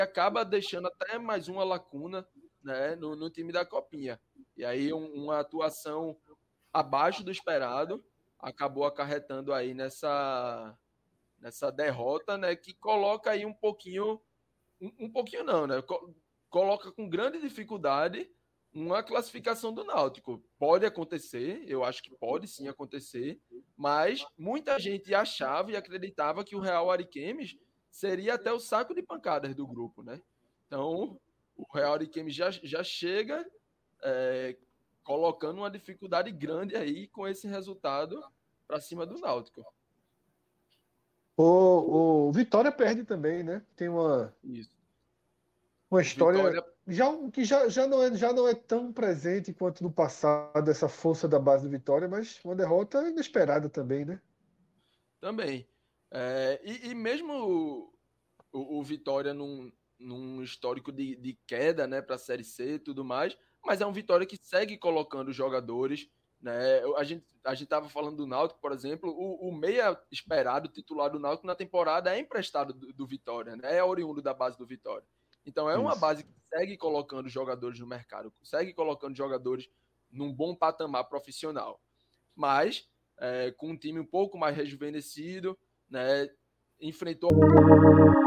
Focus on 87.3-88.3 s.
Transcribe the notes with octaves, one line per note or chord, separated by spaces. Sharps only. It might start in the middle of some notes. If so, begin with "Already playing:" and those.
Already playing: G2 D#3
D#4
E4
C#4 D#4